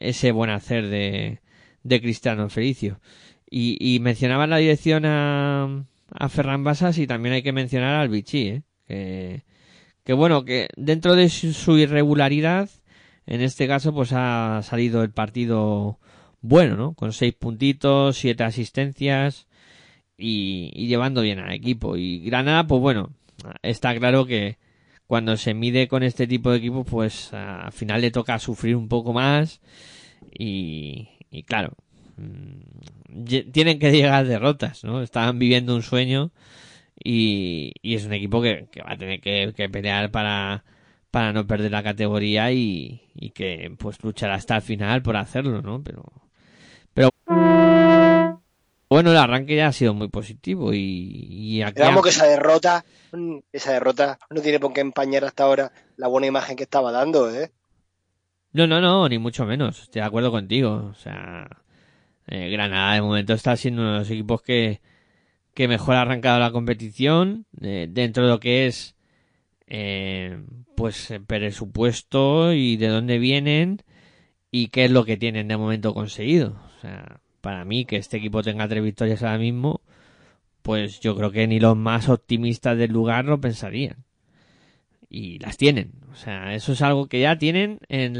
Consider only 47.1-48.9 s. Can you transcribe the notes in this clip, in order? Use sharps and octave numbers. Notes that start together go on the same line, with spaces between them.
F3 E4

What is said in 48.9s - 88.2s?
bueno, el arranque ya ha sido muy positivo y, y aquí Digamos que esa derrota, esa derrota no tiene por qué empañar hasta ahora la buena imagen que estaba dando, ¿eh? No, no, no, ni mucho menos. Estoy de acuerdo contigo. O sea, eh, Granada de momento está siendo uno de los equipos que, que mejor ha arrancado la competición eh, dentro de lo que es eh, pues presupuesto y de dónde vienen y qué es lo que tienen de momento conseguido. O sea, para mí que este equipo tenga tres victorias ahora mismo, pues yo creo que ni los más optimistas del lugar lo pensarían. Y las tienen. O sea, eso es algo que ya tienen en